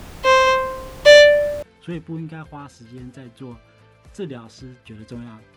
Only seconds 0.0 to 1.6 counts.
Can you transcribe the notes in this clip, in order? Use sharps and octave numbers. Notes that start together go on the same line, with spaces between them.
C5
D5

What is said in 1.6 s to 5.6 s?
所以不应该花时间在做治疗师觉得重要，